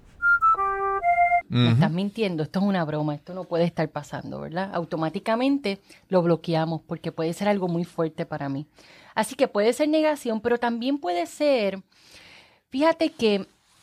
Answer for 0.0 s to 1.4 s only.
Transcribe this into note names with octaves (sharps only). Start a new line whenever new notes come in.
F6
E6
G4
F5